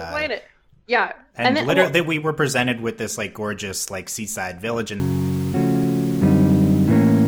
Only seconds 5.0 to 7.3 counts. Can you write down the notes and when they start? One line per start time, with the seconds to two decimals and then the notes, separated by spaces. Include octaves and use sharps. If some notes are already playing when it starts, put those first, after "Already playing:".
Already playing: F#2 C#3 F#3
5.54 C#3 F3 A3 C#4 F#4
6.21 F#2 D3 G3 C4 D#4
6.88 A2 E3 G3 A#3 C#4